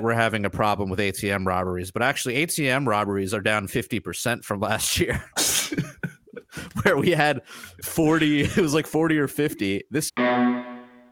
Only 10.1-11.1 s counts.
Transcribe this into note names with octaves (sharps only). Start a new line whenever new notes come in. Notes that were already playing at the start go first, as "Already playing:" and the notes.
B2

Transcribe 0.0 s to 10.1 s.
we're having a problem with ATM robberies, but actually ATM robberies are down 50% from last year. Where we had 40, it was like 40 or 50. This